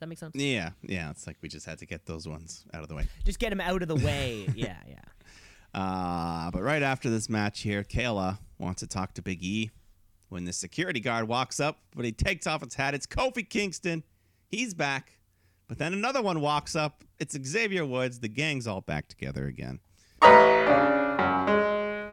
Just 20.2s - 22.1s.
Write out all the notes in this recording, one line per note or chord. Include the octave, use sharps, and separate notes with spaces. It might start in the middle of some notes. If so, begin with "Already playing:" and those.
A1 B4 C#5 D#5 A#5 C#6
C#3 D4
F#2
G#3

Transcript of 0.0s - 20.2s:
that make sense? Yeah, yeah. It's like we just had to get those ones out of the way. Just get them out of the way. yeah, yeah. Uh, but right after this match here, Kayla wants to talk to Big E. When the security guard walks up, but he takes off his hat, it's Kofi Kingston. He's back. But then another one walks up. It's Xavier Woods. The gang's all back together again.